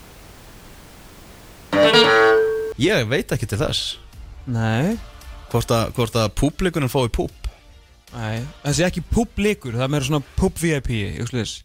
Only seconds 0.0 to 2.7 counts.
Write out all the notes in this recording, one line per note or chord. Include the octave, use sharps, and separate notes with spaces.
G2
A3
A#3
A2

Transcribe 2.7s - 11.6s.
Ég veit ekki til þess. Nei. Hvort að, að públikunum fái púp Nei, þessi ekki públikur, það er meira svona ég sliðis.